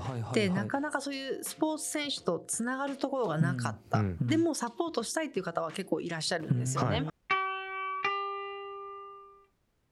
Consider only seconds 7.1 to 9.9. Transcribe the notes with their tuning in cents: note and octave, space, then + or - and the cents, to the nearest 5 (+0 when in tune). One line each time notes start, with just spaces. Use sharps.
G4 -40
G4 +25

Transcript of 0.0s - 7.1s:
でなかなかそういうスポーツ選手とつながるところがなかった、でもサポートしたいっていう方は結構いらっしゃるんですよね。